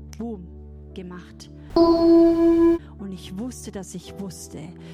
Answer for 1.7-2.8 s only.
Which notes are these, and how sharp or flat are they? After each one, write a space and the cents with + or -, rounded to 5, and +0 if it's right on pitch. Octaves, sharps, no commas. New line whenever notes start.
E4 +25